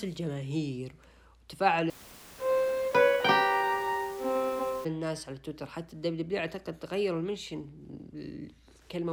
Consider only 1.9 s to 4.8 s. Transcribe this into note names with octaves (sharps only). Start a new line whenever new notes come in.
C5
B4 C#5
G4 G5 A#5
C4